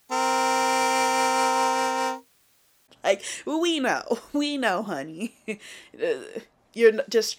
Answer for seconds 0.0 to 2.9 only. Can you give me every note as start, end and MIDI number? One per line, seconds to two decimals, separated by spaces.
0.12 2.13 60
0.12 2.13 70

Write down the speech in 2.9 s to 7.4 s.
Like we know. We know, honey. You're just